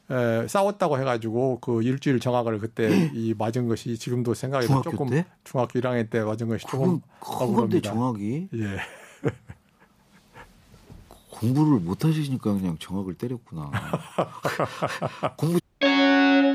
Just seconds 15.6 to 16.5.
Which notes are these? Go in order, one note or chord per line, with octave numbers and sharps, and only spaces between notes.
C#4 F#4 C#5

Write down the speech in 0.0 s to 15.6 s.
에, 싸웠다고 해가지고 그 일주일 정학을 그때 이 맞은 것이 지금도 생각이 조금 때? 중학교 1학년 때 맞은 것이 그건 조금 그건데 억울합니다. 정학이 예. 공부를 못 하시니까 그냥 정학을 때렸구나. 공부